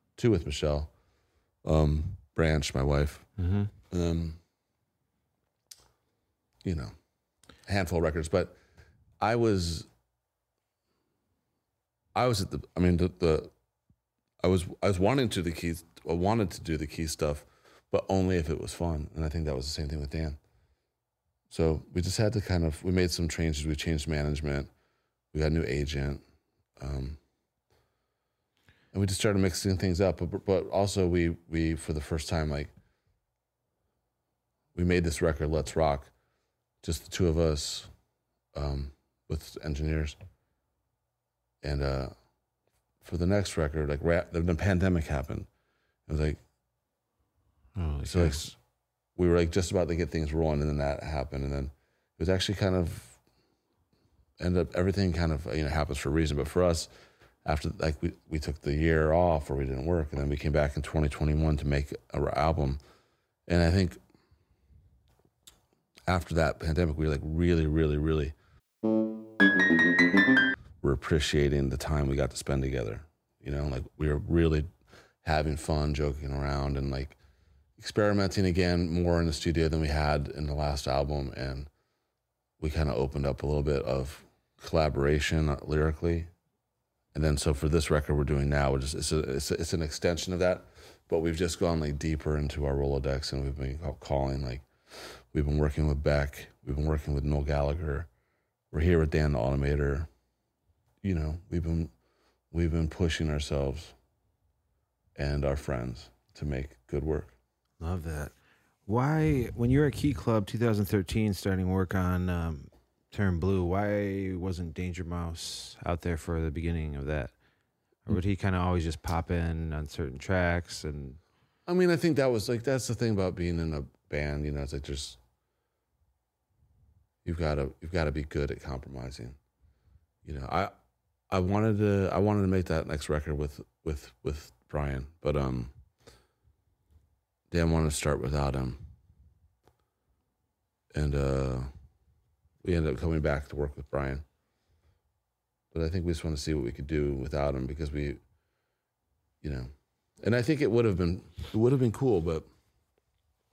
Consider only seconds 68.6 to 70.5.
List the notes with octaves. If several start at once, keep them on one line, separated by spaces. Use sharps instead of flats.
A2
G2 G#6
F#2
A#6
E2
A#6
F2
F2 B6
G2
A6
C3
G6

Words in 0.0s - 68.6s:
two with Michelle, um, Branch, my wife, Mm-hmm. um, you know, a handful of records. But I was, I was at the. I mean, the, the I was I was wanting to the keys. I wanted to do the key stuff, but only if it was fun. And I think that was the same thing with Dan. So we just had to kind of we made some changes. We changed management. We got a new agent, um, and we just started mixing things up. But, but also we we for the first time like we made this record, Let's Rock, just the two of us um, with engineers. And uh, for the next record, like ra- the, pandemic happened. It was like Oh, so like we were like just about to get things rolling, and then that happened, and then it was actually kind of ended up everything kind of you know happens for a reason. But for us, after like we we took the year off where we didn't work, and then we came back in 2021 to make our album, and I think after that pandemic, we like really, really, really